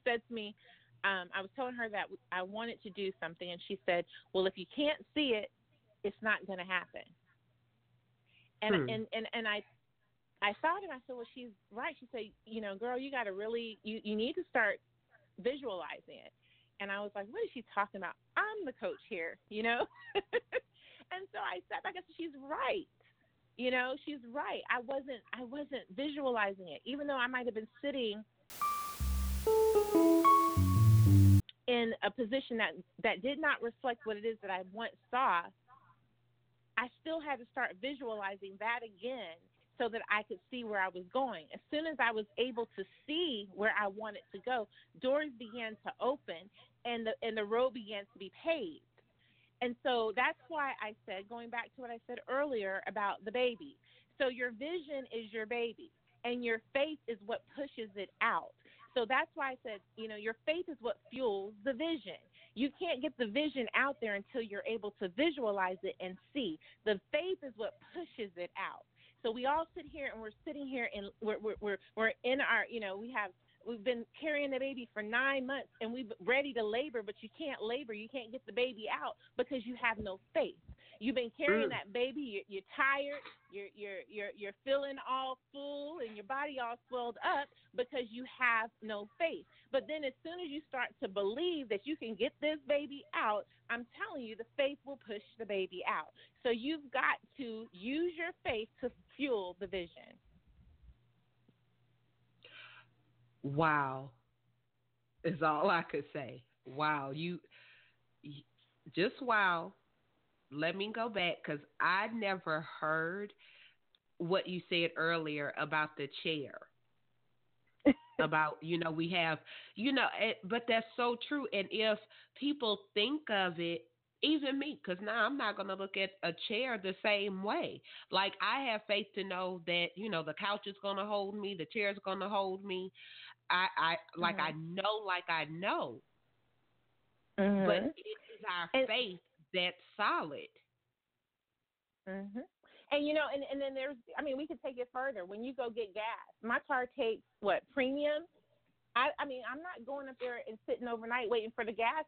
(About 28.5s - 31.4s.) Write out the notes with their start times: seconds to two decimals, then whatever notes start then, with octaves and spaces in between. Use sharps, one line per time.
28.61 D6
29.00 C2
29.47 A4
29.75 G#4
29.95 E4
30.25 C#6
30.57 F#2
30.76 A2
31.06 G2